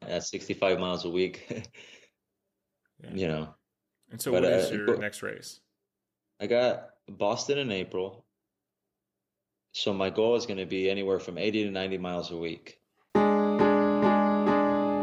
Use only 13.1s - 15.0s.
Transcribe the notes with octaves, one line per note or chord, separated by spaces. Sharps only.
G#3 D4 G#4
G#3 D4 G#4
G#3 D4 G#4
G#3 D4 G#4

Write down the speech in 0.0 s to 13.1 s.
at 65 miles a week. Yeah. You know, And so, But, what is uh, your but- next race? I got Boston in April. So my goal is going to be anywhere from 80 to 90 miles a week